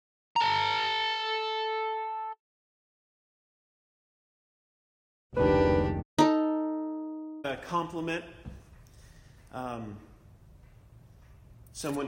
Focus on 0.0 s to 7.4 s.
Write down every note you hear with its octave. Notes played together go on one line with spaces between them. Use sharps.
A4 A#5
F1 C#2 D#3 D4 G4 B4
D#4 A4